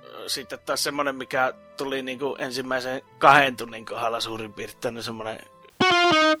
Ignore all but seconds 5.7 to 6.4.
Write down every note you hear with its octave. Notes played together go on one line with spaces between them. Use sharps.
F#4
F4
D#4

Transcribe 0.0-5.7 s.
sitten taas semmonen, mikä tuli niinku ensimmäisen kahden tunnin kohdalla suurin piirtein niin semmonen